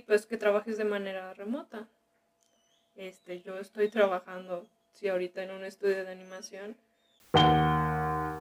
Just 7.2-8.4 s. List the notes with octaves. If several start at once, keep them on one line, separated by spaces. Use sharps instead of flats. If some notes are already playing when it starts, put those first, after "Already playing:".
D#2 F#5 G7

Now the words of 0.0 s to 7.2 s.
pues que trabajes de manera remota. Este, yo estoy trabajando, sí, ahorita en un estudio de animación